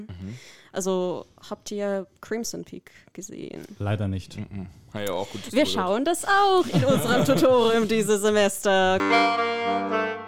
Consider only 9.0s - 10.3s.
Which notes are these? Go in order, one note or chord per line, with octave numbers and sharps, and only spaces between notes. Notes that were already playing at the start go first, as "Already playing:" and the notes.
Already playing: G2
A#3
A#3
G2
A3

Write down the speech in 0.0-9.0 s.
Mhm. Also habt ihr Crimson Peak gesehen? Leider nicht. Mhm. Ja, auch gut, Wir schauen das auch in unserem Tutorium dieses Semester.